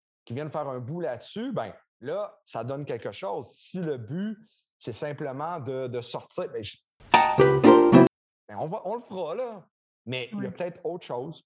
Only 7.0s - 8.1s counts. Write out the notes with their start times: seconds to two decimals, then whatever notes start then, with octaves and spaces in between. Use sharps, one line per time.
7.14 D#5 F#5 G5 A5 A#5
7.38 C#2 G4 B4
7.64 B3 D4 F4 G4 A#4 C5
7.92 C#3 E3 F#3 B3 C4 E4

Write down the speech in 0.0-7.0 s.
qui viennent faire un bout là-dessus, ben Là, ça donne quelque chose. Si le but, c'est simplement de, sortir, ben,